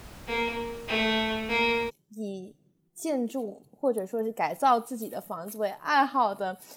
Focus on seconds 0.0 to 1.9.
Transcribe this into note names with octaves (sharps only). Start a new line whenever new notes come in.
A#3
A3
A#3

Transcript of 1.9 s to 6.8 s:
以建筑或者说是改造自己的房子为爱好的，